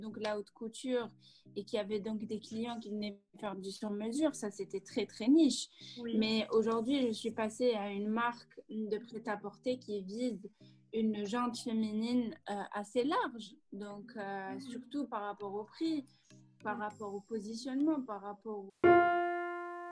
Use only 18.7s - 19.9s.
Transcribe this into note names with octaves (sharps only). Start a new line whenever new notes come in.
F4